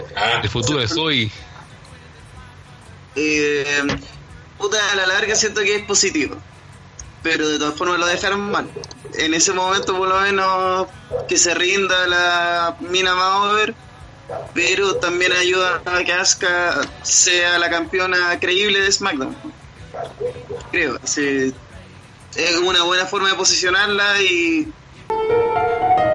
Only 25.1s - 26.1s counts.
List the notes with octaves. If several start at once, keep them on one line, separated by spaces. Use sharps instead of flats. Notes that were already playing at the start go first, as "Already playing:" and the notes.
Already playing: A4
A#4
F5
F#5
D#5